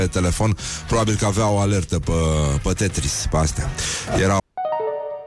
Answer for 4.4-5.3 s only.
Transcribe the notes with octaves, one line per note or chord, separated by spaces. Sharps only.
F#5
D#5
A#5
A4
D5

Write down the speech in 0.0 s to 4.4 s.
telefon. Probabil că avea o alertă pe, pe Tetris, pe astea. Era